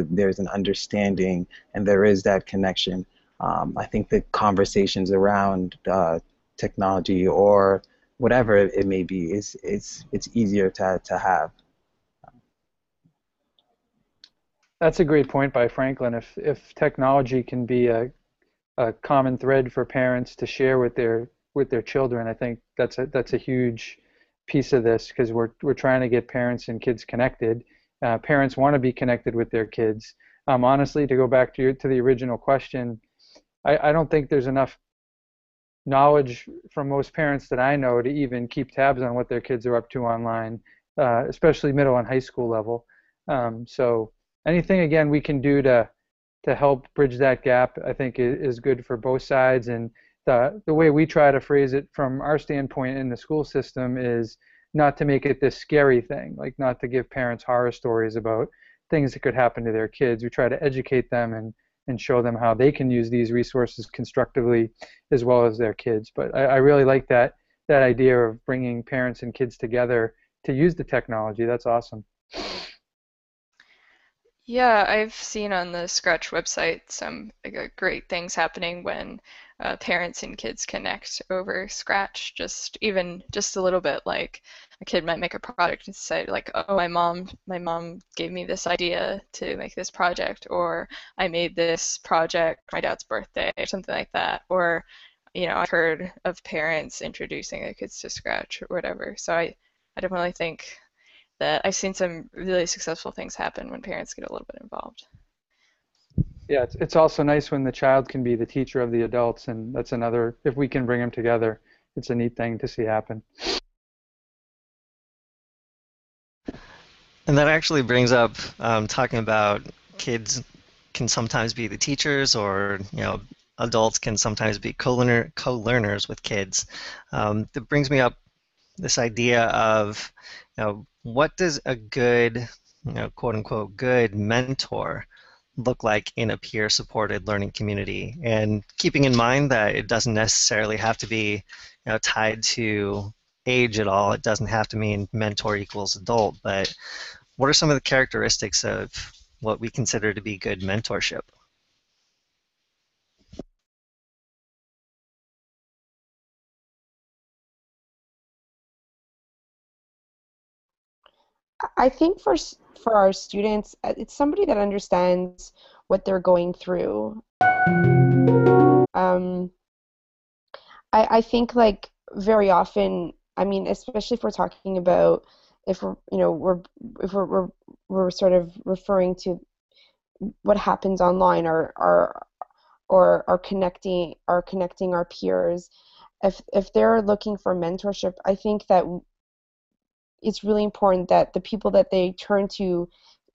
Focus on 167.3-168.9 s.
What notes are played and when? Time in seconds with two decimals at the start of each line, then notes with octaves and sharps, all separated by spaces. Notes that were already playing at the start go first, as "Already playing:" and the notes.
167.41 F#5
167.67 F3
167.84 C3
168.11 C4
168.27 A#4
168.46 F#4
168.60 D4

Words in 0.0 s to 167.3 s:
there's an understanding and there is that connection, um, I think the conversations around uh, technology or whatever it may be is it's it's easier to to have. That's a great point by Franklin. If if technology can be a a common thread for parents to share with their with their children, I think that's a that's a huge piece of this because we're we're trying to get parents and kids connected. Uh, parents want to be connected with their kids. Um, honestly, to go back to your, to the original question, I, I don't think there's enough knowledge from most parents that I know to even keep tabs on what their kids are up to online, uh, especially middle and high school level. Um, so anything again we can do to to help bridge that gap, I think is good for both sides. And the the way we try to phrase it from our standpoint in the school system is not to make it this scary thing, like not to give parents horror stories about things that could happen to their kids. We try to educate them and and show them how they can use these resources constructively as well as their kids. But I, I really like that that idea of bringing parents and kids together to use the technology. That's awesome. Yeah, I've seen on the Scratch website some great things happening when uh, parents and kids connect over Scratch. Just even just a little bit, like a kid might make a project and say, like, "Oh, my mom, my mom gave me this idea to make this project," or "I made this project my dad's birthday," or something like that. Or, you know, I've heard of parents introducing their kids to Scratch or whatever. So I, I definitely think that I've seen some really successful things happen when parents get a little bit involved. Yeah, it's, it's also nice when the child can be the teacher of the adults, and that's another, if we can bring them together, it's a neat thing to see happen. And that actually brings up um, talking about kids can sometimes be the teachers, or you know, adults can sometimes be co-learner, co-learners with kids. Um, that brings me up this idea of you know, what does a good, you know, quote unquote, good mentor look like in a peer supported learning community? And keeping in mind that it doesn't necessarily have to be you know, tied to age at all, it doesn't have to mean mentor equals adult, but what are some of the characteristics of what we consider to be good mentorship? I think for for our students, uh, it's somebody that understands what they're going through.